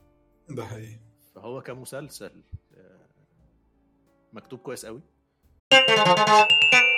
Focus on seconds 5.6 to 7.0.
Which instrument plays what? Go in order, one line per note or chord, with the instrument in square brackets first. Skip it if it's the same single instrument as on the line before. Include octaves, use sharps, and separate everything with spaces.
[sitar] C4 [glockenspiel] F7
[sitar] A3
G#3
F3
G#3
G#3
[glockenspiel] E7
F7
E7
[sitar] B3 [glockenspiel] D7